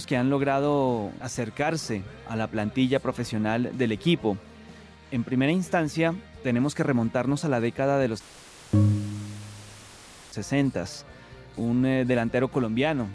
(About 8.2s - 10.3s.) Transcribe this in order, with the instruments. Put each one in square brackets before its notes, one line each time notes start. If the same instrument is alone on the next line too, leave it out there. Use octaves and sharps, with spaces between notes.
[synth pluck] G#2 C#5